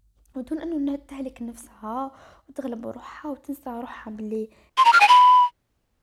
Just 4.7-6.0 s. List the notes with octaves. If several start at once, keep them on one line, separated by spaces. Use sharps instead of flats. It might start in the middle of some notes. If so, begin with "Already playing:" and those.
C6
A#5
F6
G#5
B5